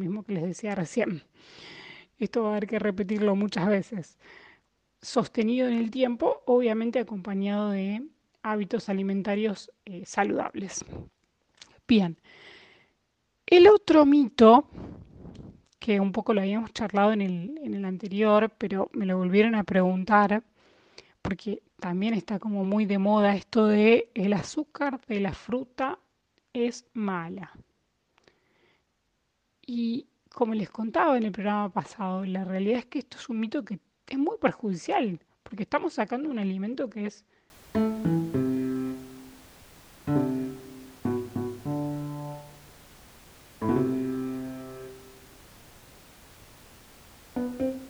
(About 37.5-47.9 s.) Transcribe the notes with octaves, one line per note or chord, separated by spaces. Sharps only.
A3
E3
C3
D3
C3
B2
B2
D3
A2
B2
C3
B3
C4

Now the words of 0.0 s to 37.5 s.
mismo que les decía recién. Esto va a haber que repetirlo muchas veces. Sostenido en el tiempo, obviamente acompañado de hábitos alimentarios eh, saludables. Bien, el otro mito, que un poco lo habíamos charlado en el, en el anterior, pero me lo volvieron a preguntar, porque también está como muy de moda esto de el azúcar de la fruta es mala. Y como les contaba en el programa pasado, la realidad es que esto es un mito que es muy perjudicial, porque estamos sacando un alimento que es